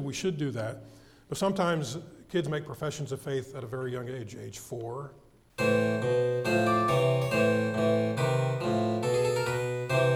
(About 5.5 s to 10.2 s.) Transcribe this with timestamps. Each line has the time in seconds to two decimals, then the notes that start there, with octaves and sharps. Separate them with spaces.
5.58 A2 E3 C5
6.02 B2
6.45 A2 F3 C5
6.67 D5
6.88 C3 E3 C#5
7.22 C#5
7.31 A2 E3 C5
7.74 A2 E3
8.17 C3 D#3 B4
8.61 A2 F3
9.03 B2 A4
9.14 G#4
9.25 A4
9.36 A#4
9.47 B2 B4
9.90 C3 E3 C5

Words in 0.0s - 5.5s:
We should do that. But sometimes kids make professions of faith at a very young age, age four.